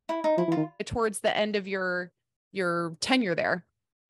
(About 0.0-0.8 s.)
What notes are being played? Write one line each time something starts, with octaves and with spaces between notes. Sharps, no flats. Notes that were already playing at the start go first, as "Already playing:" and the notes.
E4
D#4
F3 E4
E3
F4
D#3